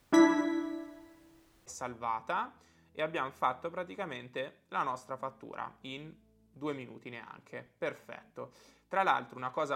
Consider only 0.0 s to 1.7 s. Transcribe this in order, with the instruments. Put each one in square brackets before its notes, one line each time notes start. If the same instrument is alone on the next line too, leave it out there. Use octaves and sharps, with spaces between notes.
[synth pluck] D4 E4 G#6 B6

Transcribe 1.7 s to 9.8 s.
salvata e abbiamo fatto praticamente la nostra fattura in due minuti neanche. Perfetto. Tra l'altro una cosa